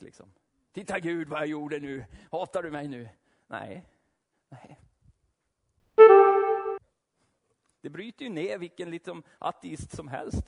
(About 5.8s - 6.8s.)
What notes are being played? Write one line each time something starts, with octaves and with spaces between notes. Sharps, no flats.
A4
G4